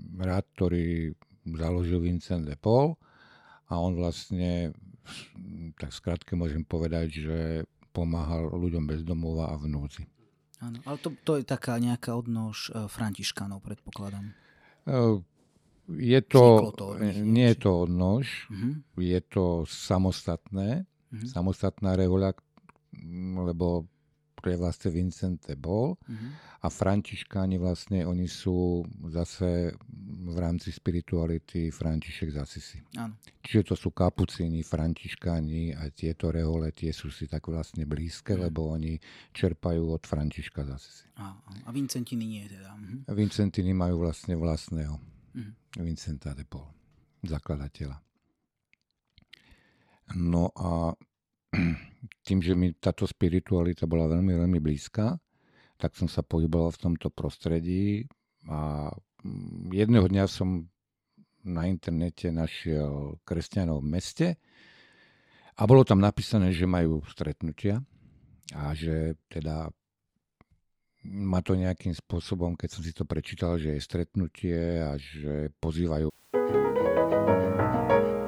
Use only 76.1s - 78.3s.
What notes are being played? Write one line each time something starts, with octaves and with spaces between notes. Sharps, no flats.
B3 G#4 B4
C#2
G#4
G#3 A#4
E2 B4
C#5
E3 B4 D#5
G#1 B4 D#5
F#2 A#4 C#5
G#1
B1
A#3
G#3 A#4 C#5